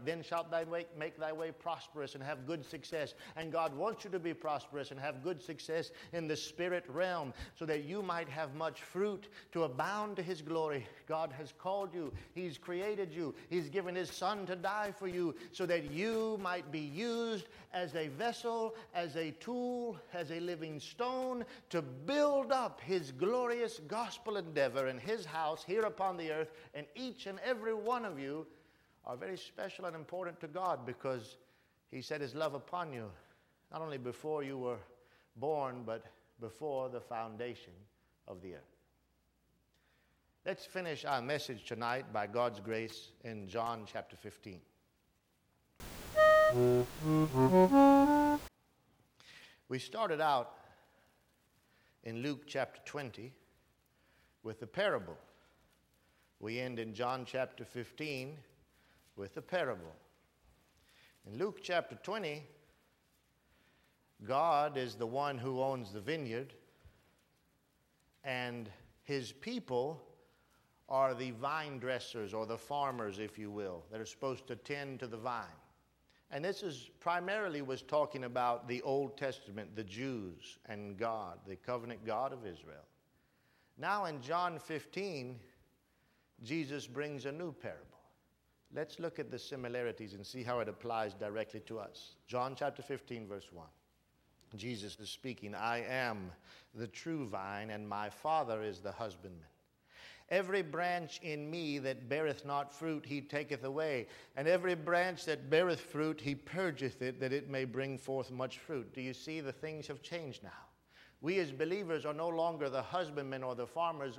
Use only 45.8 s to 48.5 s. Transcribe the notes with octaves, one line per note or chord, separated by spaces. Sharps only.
D#5
B2
D#3
C3
F#3
C#4
D4